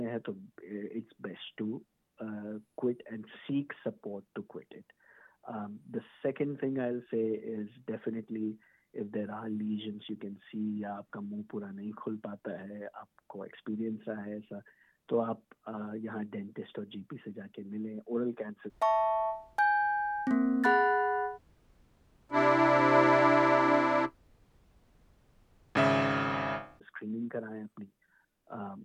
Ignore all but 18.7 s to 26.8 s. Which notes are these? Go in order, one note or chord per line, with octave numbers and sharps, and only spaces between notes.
E5 A5 C#6
G#5 G6
A#3 C4
G#4 F#5 B5 F#6 A6
C3 D4 E4
G#1 C#3 E5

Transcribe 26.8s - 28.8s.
स्क्रीनिंग कराएँ अपनी आ,